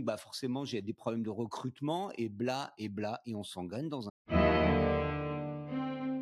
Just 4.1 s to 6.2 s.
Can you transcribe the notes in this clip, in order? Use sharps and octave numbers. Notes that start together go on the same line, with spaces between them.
D#2 F3 F#3 E4 D#5 E5
D3
C4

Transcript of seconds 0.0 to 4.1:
bah forcément, j'ai des problèmes de recrutement, et bla, et bla, et on s'engraine dans